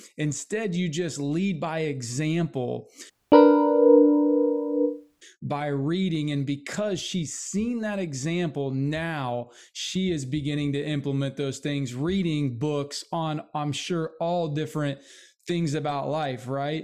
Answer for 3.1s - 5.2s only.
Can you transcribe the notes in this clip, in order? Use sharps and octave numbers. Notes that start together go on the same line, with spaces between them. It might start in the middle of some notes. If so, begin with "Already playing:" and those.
D4 A#4 B4